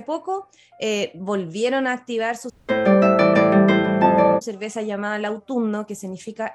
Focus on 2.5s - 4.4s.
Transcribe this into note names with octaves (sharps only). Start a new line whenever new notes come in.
A2 C5
G3 D5
A2 E5
E3 D5
A2 D5
G3
A2 C5
E3
F2 A5
E3 D5